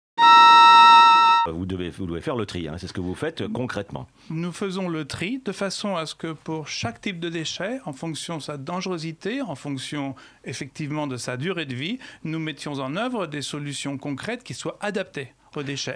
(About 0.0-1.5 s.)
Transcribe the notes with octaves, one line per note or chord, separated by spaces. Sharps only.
A#5 E6